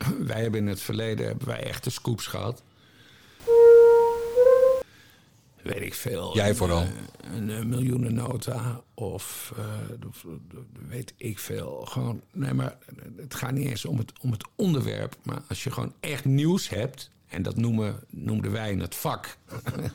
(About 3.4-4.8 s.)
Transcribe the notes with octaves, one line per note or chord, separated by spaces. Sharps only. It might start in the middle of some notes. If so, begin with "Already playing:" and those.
A#4
B4
C5